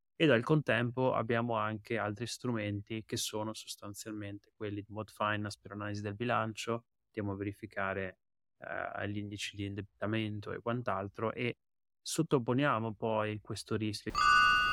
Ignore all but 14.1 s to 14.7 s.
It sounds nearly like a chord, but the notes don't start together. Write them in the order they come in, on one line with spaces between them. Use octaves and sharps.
D6 D#6 F#6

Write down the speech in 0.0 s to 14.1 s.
E dal contempo abbiamo anche altri strumenti che sono sostanzialmente quelli di Mod Finance per analisi del bilancio, andiamo a verificare eh, gli indici di indebitamento e quant'altro e sottoponiamo poi questo rischio.